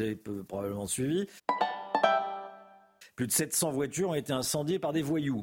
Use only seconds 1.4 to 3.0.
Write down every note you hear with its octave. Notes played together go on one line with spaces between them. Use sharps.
B5
G3 F#5 A5
A5
G3 E5 G5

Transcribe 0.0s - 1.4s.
avez probablement suivis,